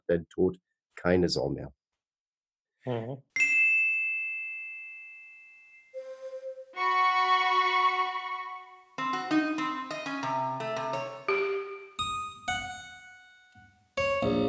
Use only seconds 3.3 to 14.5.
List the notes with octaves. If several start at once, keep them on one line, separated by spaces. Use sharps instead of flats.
C7 E7
C5
F#4 B5 C#6
C4
F#4
D#4
C4
D#5
C#4
C3
A3
C3
C#5
G4
D#6
F#5
C#5
A#1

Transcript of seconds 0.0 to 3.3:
deinem Tod keine Sau mehr. Mhm.